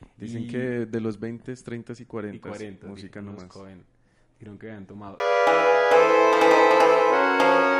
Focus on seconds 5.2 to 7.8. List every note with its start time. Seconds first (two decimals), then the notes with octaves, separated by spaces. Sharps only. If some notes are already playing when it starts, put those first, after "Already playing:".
Already playing: G#4 B4 D5 F5 G#5
5.47 E3
5.91 E3 E4 A4 C5 E5
6.33 F3
6.41 E3
6.51 D#3
6.71 F3
6.80 E3
7.11 C#4 F#4 A#4 C#5 F#5
7.40 F3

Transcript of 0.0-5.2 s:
Dicen Y- que de los 20, 30 y 40, y 40 música nomás. Cohen. Dijeron que habían tomado.